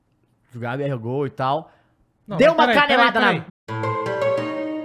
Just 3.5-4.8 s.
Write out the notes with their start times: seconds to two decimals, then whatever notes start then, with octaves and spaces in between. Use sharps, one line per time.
3.68 A2
3.83 C5
4.06 G3
4.21 C#5
4.37 D#4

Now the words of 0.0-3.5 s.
O Gabi errou gol e tal. Não, deu uma peraí, canelada peraí, na peraí.